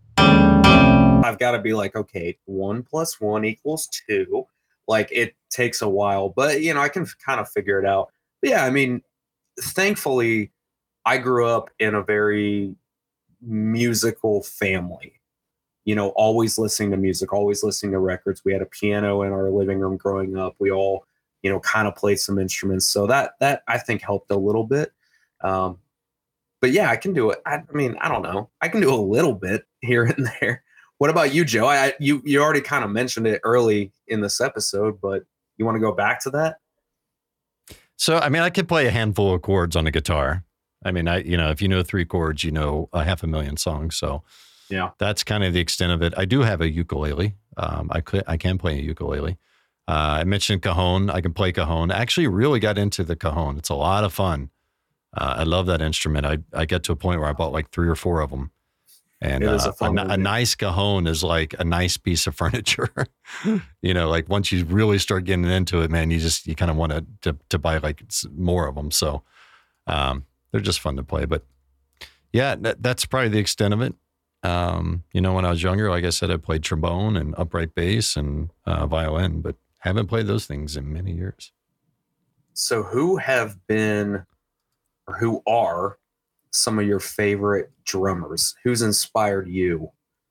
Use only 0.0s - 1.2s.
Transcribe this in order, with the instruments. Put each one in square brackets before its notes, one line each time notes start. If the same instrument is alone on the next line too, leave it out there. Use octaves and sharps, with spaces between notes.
[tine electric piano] D#2 D3 F3 G#3 C#4 [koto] G3
[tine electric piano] C2 C3 F3 A3 C#4 [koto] G3